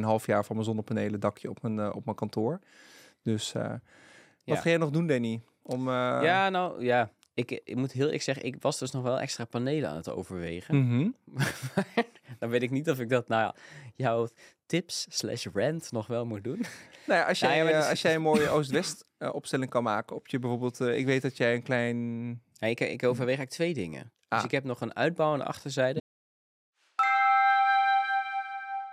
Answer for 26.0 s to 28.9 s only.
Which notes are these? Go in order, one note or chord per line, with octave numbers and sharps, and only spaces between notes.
G5 E6 C7